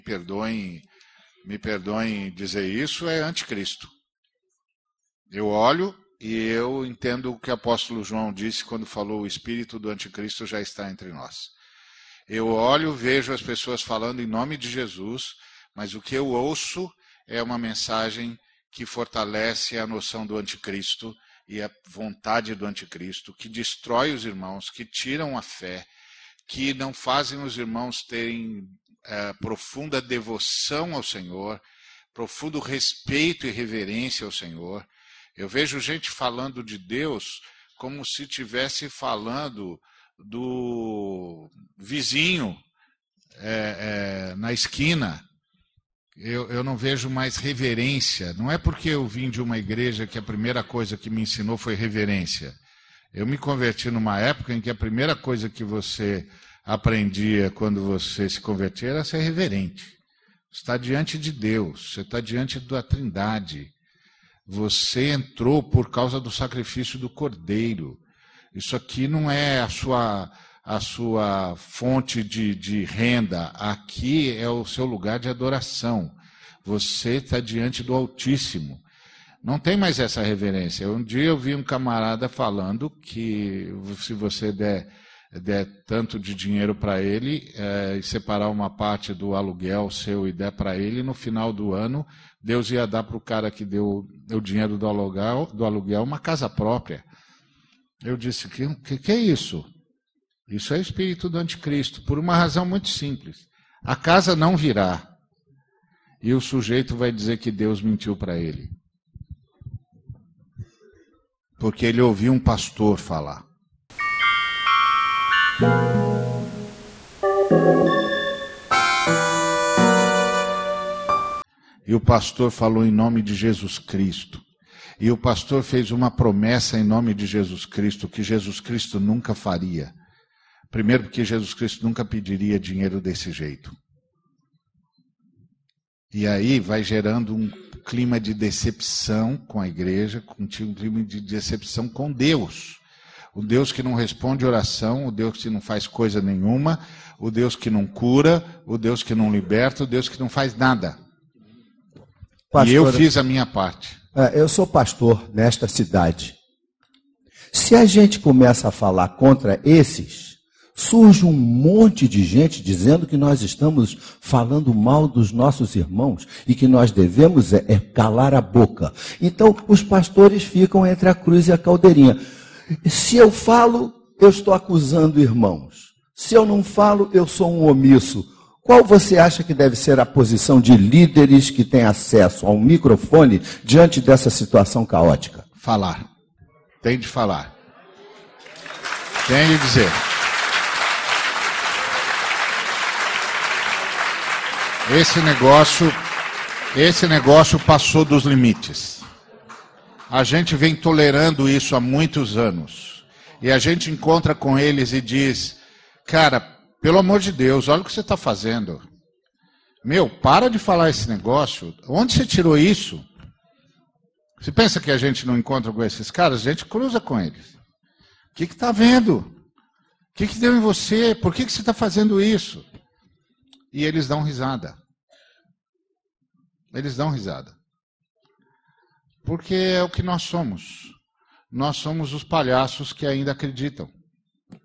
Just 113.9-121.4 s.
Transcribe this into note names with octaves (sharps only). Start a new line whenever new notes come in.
D6 A#6 C#7
D6 F6 G6 C7 G7
C#6 E6 F6 C7 D7
F#6 G6 A6 F7 F#7
B2 F3 A#3 G#4 B4 F5
G#3
G4 D5
E3 G#3 C4 F#4 C#5
C#5 A6
F4 G5 E6 C#7
E3 B4 D5
F#3 A#3
D6